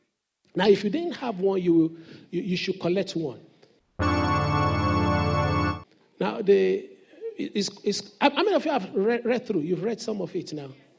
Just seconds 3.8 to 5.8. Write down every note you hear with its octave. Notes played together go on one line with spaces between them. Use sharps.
F2 G#2 D3 D4 C#6 E7